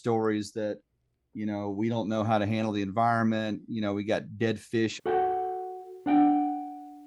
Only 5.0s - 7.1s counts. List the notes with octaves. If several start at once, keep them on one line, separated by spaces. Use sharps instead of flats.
F#4 A4 F#5 G5
D4 F#5 G5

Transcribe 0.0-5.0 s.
stories that, you know, we don't know how to handle the environment. You know, we got dead fish